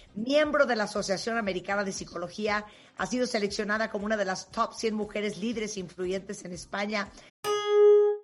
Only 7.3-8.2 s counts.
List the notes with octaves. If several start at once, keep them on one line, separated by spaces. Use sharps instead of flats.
G#4